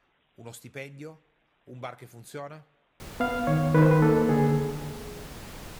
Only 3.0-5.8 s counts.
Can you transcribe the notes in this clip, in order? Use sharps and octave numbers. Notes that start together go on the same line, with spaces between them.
B3 F5
D#3 C#5
D#3 B4
C5
B4
A#3 A4
D3 G#4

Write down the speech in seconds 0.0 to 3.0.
uno stipendio, un bar che funziona.